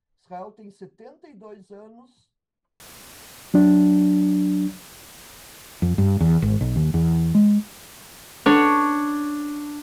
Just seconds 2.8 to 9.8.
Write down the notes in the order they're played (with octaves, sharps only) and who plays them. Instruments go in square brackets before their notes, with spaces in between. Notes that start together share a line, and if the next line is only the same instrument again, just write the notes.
[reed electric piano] F#3 D4
[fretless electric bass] F2
G2
E2
G#1
B1
D#2
E2
G#3
[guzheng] D4 C#5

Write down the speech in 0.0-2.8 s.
Israel tem 72 anos,